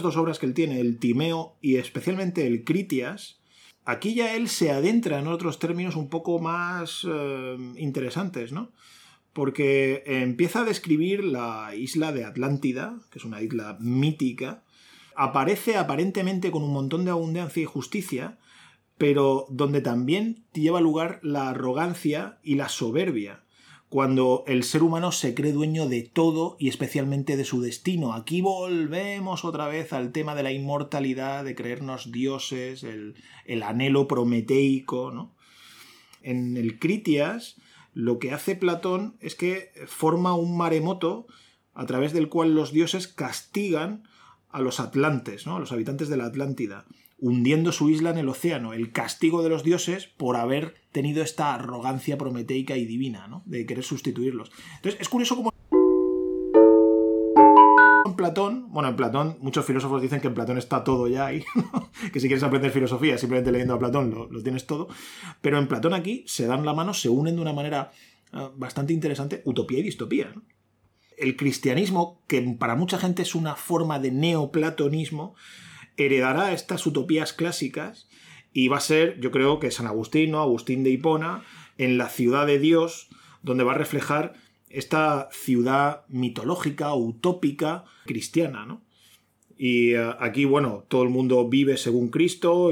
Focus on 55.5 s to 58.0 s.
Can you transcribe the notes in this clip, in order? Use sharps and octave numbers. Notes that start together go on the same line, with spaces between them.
D#4 F#4 B4
E4 A4 C#5
D#4 G#4 C#5 A5
B5
F#6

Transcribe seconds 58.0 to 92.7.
en Platón, bueno, en Platón, muchos filósofos dicen que en Platón está todo ya ahí, que si quieres aprender filosofía, simplemente leyendo a Platón lo, tienes todo, pero en Platón aquí se dan la mano, se unen de una manera bastante interesante, utopía y distopía, El cristianismo, que para mucha gente es una forma de neoplatonismo, heredará estas utopías clásicas y va a ser, yo creo que San Agustín, ¿no? Agustín de Hipona, en la ciudad de Dios, donde va a reflejar esta ciudad mitológica, utópica, cristiana, ¿no? Y eh, aquí, bueno, todo el mundo vive según Cristo